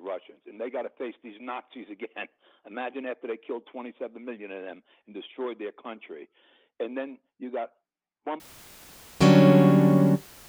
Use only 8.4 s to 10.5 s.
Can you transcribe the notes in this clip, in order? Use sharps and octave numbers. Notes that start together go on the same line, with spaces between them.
D3 F#3 G3 A#3 C#4 D4